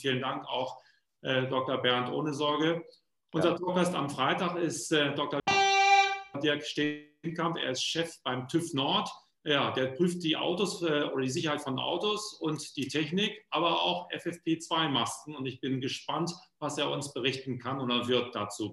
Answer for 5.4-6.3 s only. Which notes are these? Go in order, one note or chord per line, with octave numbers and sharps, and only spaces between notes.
G4